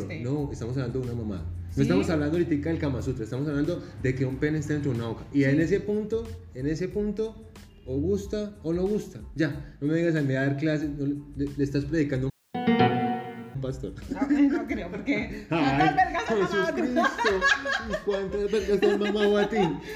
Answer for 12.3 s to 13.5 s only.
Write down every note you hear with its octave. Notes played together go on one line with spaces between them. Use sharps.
B3
A#3
B2 B3